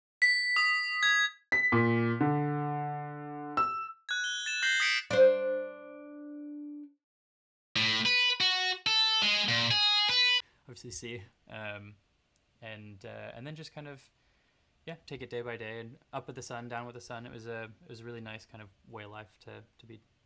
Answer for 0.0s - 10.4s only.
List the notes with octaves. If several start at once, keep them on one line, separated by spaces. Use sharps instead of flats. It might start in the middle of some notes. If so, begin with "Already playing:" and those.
B6
D#6
G#6
B6
A#2
D3
E6
F#6 G#6
G7
A6 E7
F#6 G6 A#6 C7 F#7 G7
D#6 G#6 B6 C#7 D7
D4 C5
A2
B4
F#4
A4
G#3
A#2
G#4
B4